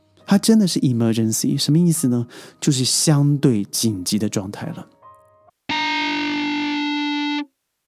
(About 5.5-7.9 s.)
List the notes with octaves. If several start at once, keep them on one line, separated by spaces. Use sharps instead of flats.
D4 A#5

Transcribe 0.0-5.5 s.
它真的是 emergency。什么意思呢？就是相对紧急的状态了。